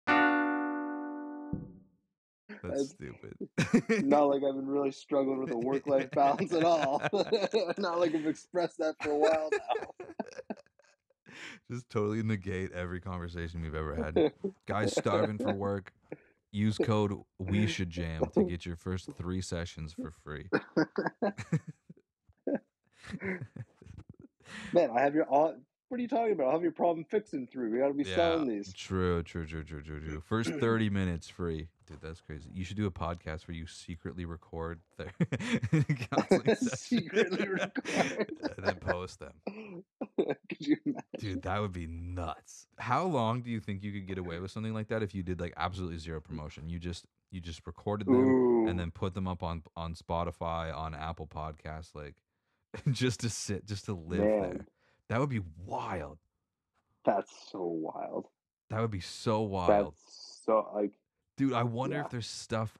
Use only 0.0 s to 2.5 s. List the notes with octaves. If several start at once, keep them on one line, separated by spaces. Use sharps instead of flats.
B3 D4 F#4 F5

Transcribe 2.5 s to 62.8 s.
That's stupid. Not like I've been really struggling with a work life balance at all. Not like I've expressed that for a while now. Just totally negate every conversation we've ever had. Guys starving for work. Use code We Should Jam to get your first three sessions for free. Man, I have your all. What are you talking about? I'll have your problem fixing through. We got to be selling these. True, true, true, true, true, true. First 30 minutes free. Dude, that's crazy. You should do a podcast where you secretly record their Secretly record. and then post them. Could you imagine? Dude, that would be nuts. How long do you think you could get away with something like that if you did like absolutely zero promotion? You just you just recorded them Ooh. and then put them up on on Spotify, on Apple Podcasts, like just to sit, just to live Man. there. That would be wild. That's so wild. That would be so wild. That's so like, Dude, I wonder Yeah. if there's stuff